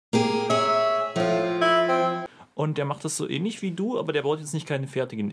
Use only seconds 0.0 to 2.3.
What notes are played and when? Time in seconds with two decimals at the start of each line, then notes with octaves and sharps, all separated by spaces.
0.13 A#3 G4 G#4
0.50 G#4 C#5 E5
1.16 A2 F3 F4
1.61 E4
1.89 C4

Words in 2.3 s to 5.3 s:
Und der macht das so ähnlich wie du, aber der baut jetzt nicht keine fertigen